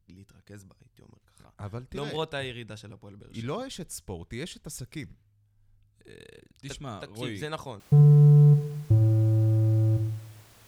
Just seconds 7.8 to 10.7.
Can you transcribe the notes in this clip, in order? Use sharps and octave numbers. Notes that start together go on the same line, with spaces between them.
D3
A2